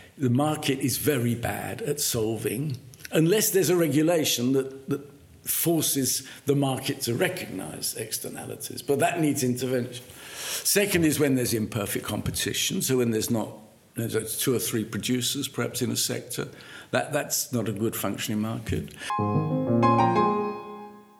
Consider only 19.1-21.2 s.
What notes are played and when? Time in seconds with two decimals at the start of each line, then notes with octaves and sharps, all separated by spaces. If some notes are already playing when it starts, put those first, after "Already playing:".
Already playing: G#5 C6
19.18 G#2
19.34 D#3
19.50 C4
19.67 A#2
19.83 C#4 G#5 C6
19.98 F3 G5 A#5
20.16 G#3 G#5 C6